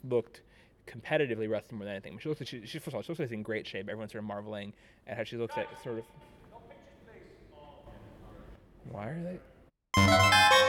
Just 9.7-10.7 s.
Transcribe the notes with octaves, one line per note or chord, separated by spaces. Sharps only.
G2 C6
E5 F#5
C6 E6
G#5 G6 A6
C5 C#6 A#6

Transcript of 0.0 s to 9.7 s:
looked competitively rusty more than anything. She looks like she, she first of all she looks like she's in great shape. Everyone's sort of marveling at how she looks at sort of. Why are they?